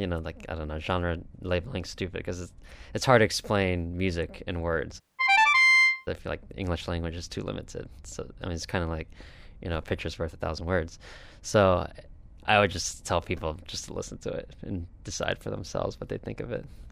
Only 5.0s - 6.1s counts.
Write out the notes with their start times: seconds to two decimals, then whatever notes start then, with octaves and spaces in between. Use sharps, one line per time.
5.20 C6
5.28 G5
5.37 A5
5.46 D6
5.54 C6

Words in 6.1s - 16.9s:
I feel like English language is too limited. So I mean, it's kind of like you know a picture's worth a thousand words. So I would just tell people just to listen to it and decide for themselves what they think of it.